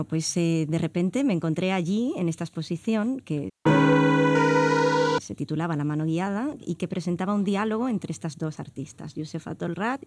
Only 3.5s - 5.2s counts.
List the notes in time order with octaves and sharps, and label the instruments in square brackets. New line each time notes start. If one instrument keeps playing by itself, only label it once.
[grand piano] D#3 G#3 C#4 [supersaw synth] B4
[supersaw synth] A#4
A#4